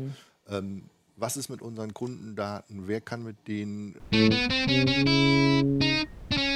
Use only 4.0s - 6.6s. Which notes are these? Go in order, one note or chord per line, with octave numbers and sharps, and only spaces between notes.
A2 A3
B3
C4
C3 C#4
C#4
C#3
E4
D#4
D4
C#4